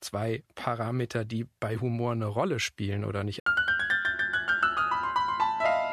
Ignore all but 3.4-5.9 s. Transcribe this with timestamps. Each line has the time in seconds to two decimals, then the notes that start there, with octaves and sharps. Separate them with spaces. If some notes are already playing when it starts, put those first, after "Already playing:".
3.46 F6
3.57 F#6
3.68 G6
3.79 G#6
3.90 G6 A6
4.05 G6 A6
4.19 G6 A6
4.33 F#6 G#6
4.48 F6 G6
4.62 E6 F#6
4.77 D#6 F6
4.91 B5
5.03 C6
5.16 B5
5.28 C6
5.40 A5 B5
5.60 E5
5.64 D#5 F5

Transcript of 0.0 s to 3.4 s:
zwei Parameter, die bei Humor eine Rolle spielen, oder nicht?